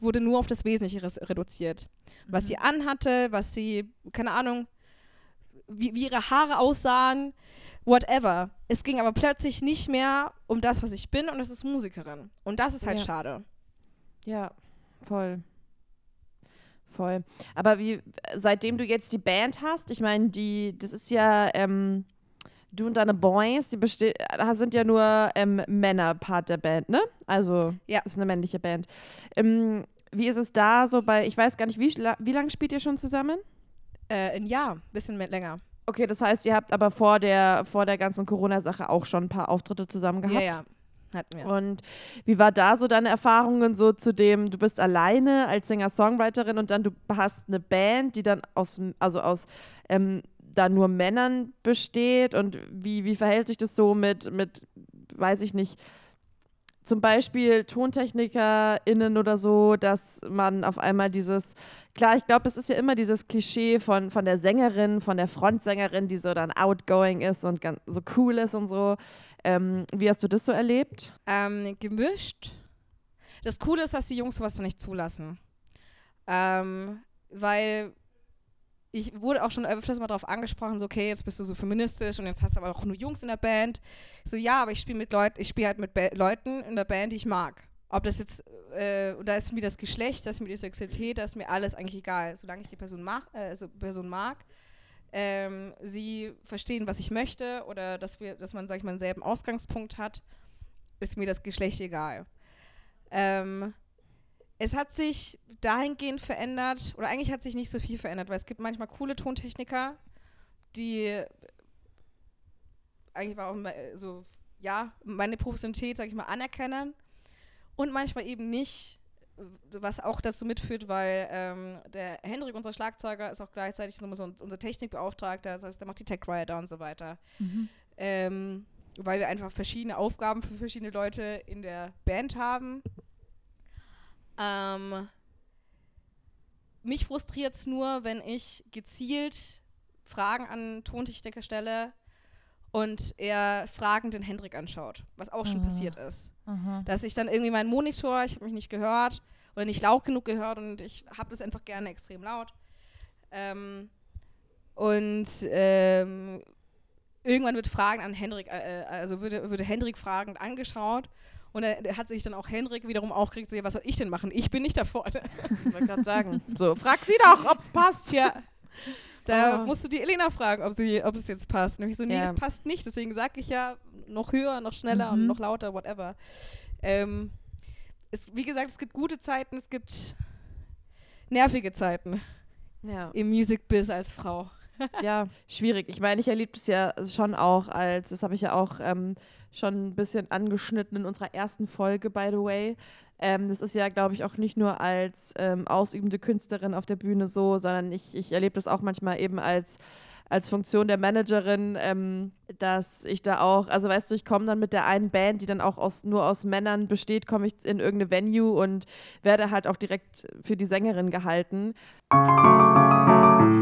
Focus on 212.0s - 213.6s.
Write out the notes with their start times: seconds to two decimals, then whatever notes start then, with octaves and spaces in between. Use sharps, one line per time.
212.11 C#3 C#6
212.28 C6
212.38 D6
212.43 F#3 A3 C#6
212.60 D6
212.75 C#3 D6
212.91 D#6
213.07 F#3 A3 D6
213.23 D6
213.39 A2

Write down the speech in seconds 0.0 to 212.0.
wurde nur auf das Wesentliche reduziert. Was sie anhatte, was sie, keine Ahnung, wie, wie ihre Haare aussahen, whatever. Es ging aber plötzlich nicht mehr um das, was ich bin und das ist Musikerin. Und das ist halt Ja. schade. Ja, voll. Voll. Aber wie, seitdem du jetzt die Band hast, ich meine, die, das ist ja, ähm, du und deine Boys, die beste da sind ja nur ähm, Männer Part der Band, ne? Also, Ja. ist eine männliche Band. Ähm, wie ist es da so bei, ich weiß gar nicht, wie, wie lange spielt ihr schon zusammen? Äh, ein Jahr, bisschen mehr, länger. Okay, das heißt, ihr habt aber vor der, vor der ganzen Corona-Sache auch schon ein paar Auftritte zusammen gehabt. Ja, ja. Hatten wir. Und wie war da so deine Erfahrungen so zu dem, du bist alleine als Singer-Songwriterin und dann du hast eine Band, die dann aus, also aus ähm, da nur Männern besteht und wie, wie verhält sich das so mit, mit, weiß ich nicht, zum Beispiel TontechnikerInnen oder so, dass man auf einmal dieses, klar, ich glaube, es ist ja immer dieses Klischee von, von der Sängerin, von der Frontsängerin, die so dann outgoing ist und ganz, so cool ist und so. Ähm, wie hast du das so erlebt? Ähm, gemischt. Das Coole ist, dass die Jungs sowas nicht zulassen. Ähm, weil ich wurde auch schon öfters mal darauf angesprochen, so, okay, jetzt bist du so feministisch und jetzt hast du aber auch nur Jungs in der Band. So, ja, aber ich spiele mit Leuten, ich spiele halt mit Ba- Leuten in der Band, die ich mag. Ob das jetzt, äh, da ist mir das Geschlecht, da ist mir die Sexualität, da ist mir alles eigentlich egal. Solange ich die Person, mach, äh, also Person mag, ähm, sie verstehen, was ich möchte oder dass, wir, dass man, sag ich mal, denselben Ausgangspunkt hat, ist mir das Geschlecht egal. Ähm, es hat sich dahingehend verändert, oder eigentlich hat sich nicht so viel verändert, weil es gibt manchmal coole Tontechniker, die eigentlich auch so, ja, meine Professionalität, sag ich mal, anerkennen und manchmal eben nicht, was auch dazu mitführt, weil ähm, der Hendrik, unser Schlagzeuger, ist auch gleichzeitig so unser Technikbeauftragter, das heißt, der macht die Tech Rider und so weiter Mhm. ähm, weil wir einfach verschiedene Aufgaben für verschiedene Leute in der Band haben. Ähm, mich frustriert es nur, wenn ich gezielt Fragen an Tontechniker stelle und er fragend den Hendrik anschaut, was auch schon Ah. passiert ist. Aha. Dass ich dann irgendwie meinen Monitor, ich habe mich nicht gehört oder nicht laut genug gehört und ich habe das einfach gerne extrem laut. Ähm, und ähm, irgendwann wird Fragen an Hendrik, äh, äh, also würde, würde Hendrik fragend angeschaut und er, hat sich dann auch Hendrik wiederum aufgeregt, so, ja, was soll ich denn machen? Ich bin nicht da vorne. Ich wollte gerade sagen. So, frag sie doch, ob's passt. ja. Da Oh. musst du die Elena fragen, ob, sie, ob es jetzt passt. Und ich so, nee, Ja. es passt nicht. Deswegen sage ich ja noch höher, noch schneller und Mhm. noch lauter, whatever. Ähm, es, wie gesagt, es gibt gute Zeiten, es gibt nervige Zeiten Ja. im Music Biz als Frau. ja, schwierig. Ich meine, ich erlebe das ja schon auch als, das habe ich ja auch ähm, schon ein bisschen angeschnitten in unserer ersten Folge, by the way. Ähm, das ist ja, glaube ich, auch nicht nur als ähm, ausübende Künstlerin auf der Bühne so, sondern ich, ich erlebe das auch manchmal eben als, als Funktion der Managerin, ähm, dass ich da auch, also weißt du, ich komme dann mit der einen Band, die dann auch aus, nur aus Männern besteht, komme ich in irgendeine Venue und werde halt auch direkt für die Sängerin gehalten.